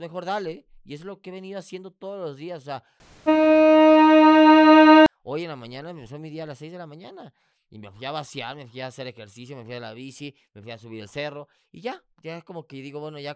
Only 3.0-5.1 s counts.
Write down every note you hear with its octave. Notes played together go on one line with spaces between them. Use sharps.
D#4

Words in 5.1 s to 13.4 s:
hoy en la mañana empezó mi día a las 6 de la mañana. Y me fui a vaciar, me fui a hacer ejercicio, me fui a la bici, me fui a subir el cerro. Y ya, ya es como que digo, bueno, ya.